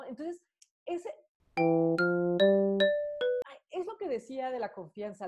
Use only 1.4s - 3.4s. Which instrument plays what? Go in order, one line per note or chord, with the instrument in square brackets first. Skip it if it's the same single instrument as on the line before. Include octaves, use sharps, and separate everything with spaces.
[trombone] E3 [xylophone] G5
[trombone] F3 [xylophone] F6
[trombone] G3 [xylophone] D5
[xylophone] D5
B4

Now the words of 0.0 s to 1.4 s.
Entonces, ese,